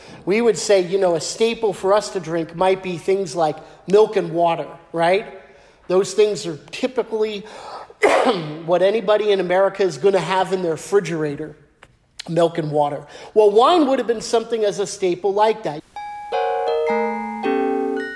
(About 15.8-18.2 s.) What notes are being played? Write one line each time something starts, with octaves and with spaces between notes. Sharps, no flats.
G#5
A#4 C5 C#5 F#5 G#5
A#4 D#5
A3 G#5 A#5 C7
B3 C#4 G4 A4 G5
F#6 A#6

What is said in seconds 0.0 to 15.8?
We would say, you know, a staple for us to drink might be things like milk and water, right? Those things are typically what anybody in America is going to have in their refrigerator milk and water. Well, wine would have been something as a staple like that.